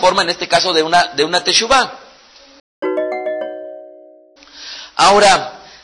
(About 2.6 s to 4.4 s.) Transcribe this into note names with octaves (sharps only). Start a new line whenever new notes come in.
D#4 F#4 B4 C#5
D#5
F#5
D#5
C#5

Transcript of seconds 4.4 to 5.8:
Ahora,